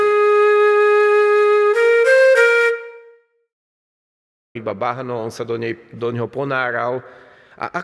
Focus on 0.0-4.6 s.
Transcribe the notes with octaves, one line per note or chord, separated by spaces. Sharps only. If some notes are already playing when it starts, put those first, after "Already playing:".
Already playing: G#4
A#4
C5
A#4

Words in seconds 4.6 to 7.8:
iba bahno, on sa do, nej, do ňoho ponáral a